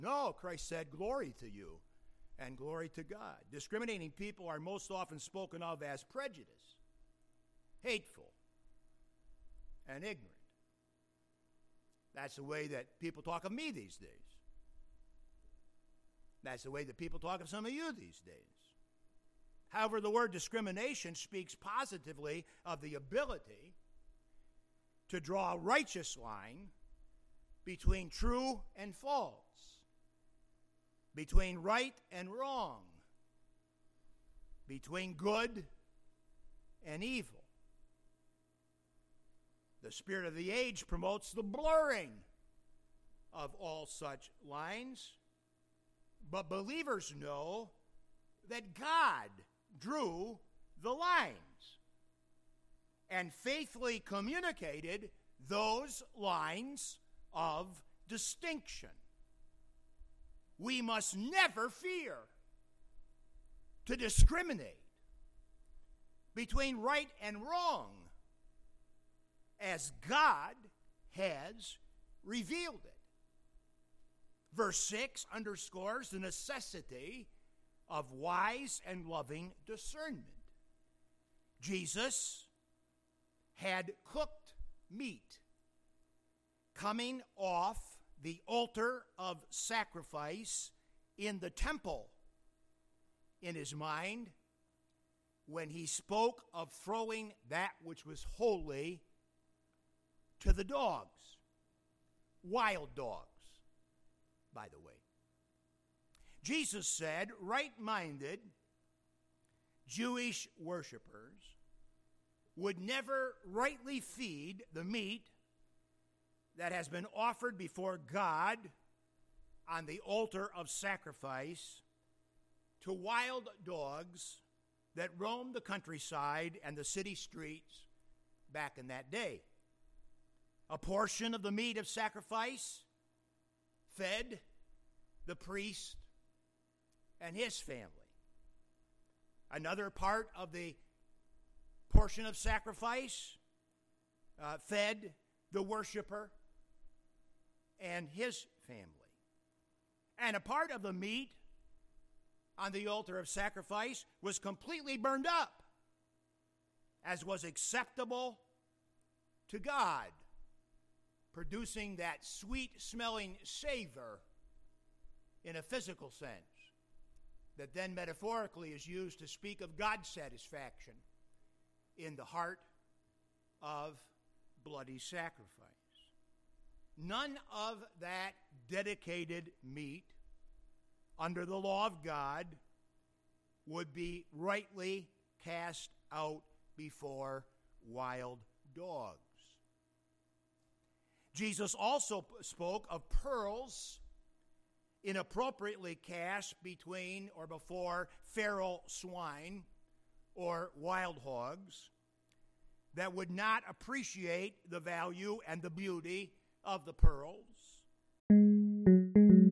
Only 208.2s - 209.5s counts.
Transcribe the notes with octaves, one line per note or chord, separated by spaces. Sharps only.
G#3
F#3
G#3
F#3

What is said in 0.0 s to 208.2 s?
No, Christ said, Glory to you and glory to God. Discriminating people are most often spoken of as prejudice, hateful, and ignorant. That's the way that people talk of me these days. That's the way that people talk of some of you these days. However, the word discrimination speaks positively of the ability to draw a righteous line between true and false, between right and wrong, between good and evil. The spirit of the age promotes the blurring of all such lines but believers know that God drew the lines and faithfully communicated those lines of distinction. We must never fear to discriminate between right and wrong as God has revealed it. Verse 6 underscores the necessity of wise and loving discernment. Jesus had cooked meat coming off the altar of sacrifice in the temple in his mind when he spoke of throwing that which was holy to the dogs, wild dogs by the way. Jesus said right minded Jewish worshippers would never rightly feed the meat that has been offered before God on the altar of sacrifice to wild dogs that roamed the countryside and the city streets back in that day. A portion of the meat of sacrifice fed the priest and his family. Another part of the portion of sacrifice uh, fed the worshiper and his family. And a part of the meat on the altar of sacrifice was completely burned up, as was acceptable to God producing that sweet smelling savor in a physical sense that then metaphorically is used to speak of God's satisfaction in the heart of bloody sacrifice. none of that dedicated meat under the law of God would be rightly cast out before wild dogs. Jesus also spoke of pearls inappropriately cast between or before feral swine or wild hogs that would not appreciate the value and the beauty of the pearls,